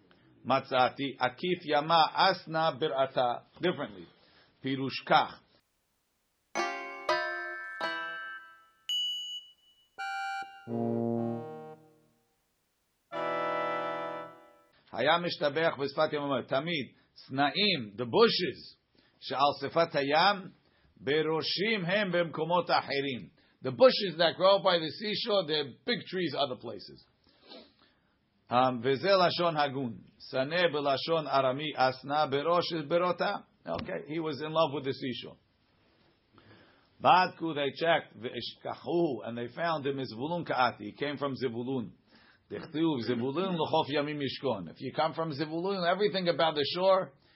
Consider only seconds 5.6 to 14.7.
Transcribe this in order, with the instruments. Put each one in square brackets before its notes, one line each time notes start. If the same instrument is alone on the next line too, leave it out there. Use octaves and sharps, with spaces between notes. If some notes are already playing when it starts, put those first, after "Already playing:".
[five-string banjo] C#4 F4 G4 [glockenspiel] C#7
[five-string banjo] F4 D#5 B5 [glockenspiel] E6 G6 A6
[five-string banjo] E3 E4 [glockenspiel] E6 G6 F#7
[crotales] F#7
[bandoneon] G5 F6 F#6
[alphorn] A#2 [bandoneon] C#3
[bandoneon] D#3
[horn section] B2 E3 D#4 D5 E5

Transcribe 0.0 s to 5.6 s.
מצאתי, עקיף ימה אסנה ברעתה, differently, פירוש כך,